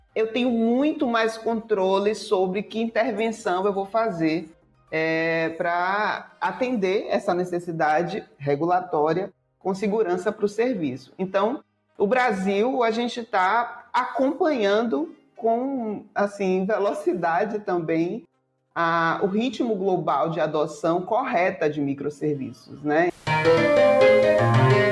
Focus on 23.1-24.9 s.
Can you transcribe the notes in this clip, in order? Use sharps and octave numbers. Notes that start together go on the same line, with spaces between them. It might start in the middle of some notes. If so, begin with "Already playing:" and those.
D#3
E3
D4
C4
G#4
D#4
A#2
C3
G#3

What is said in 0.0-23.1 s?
eu tenho muito mais controle sobre que intervenção eu vou fazer é, para atender essa necessidade regulatória com segurança para o serviço. Então, o Brasil, a gente está acompanhando com assim velocidade também a, o ritmo global de adoção correta de microserviços, né?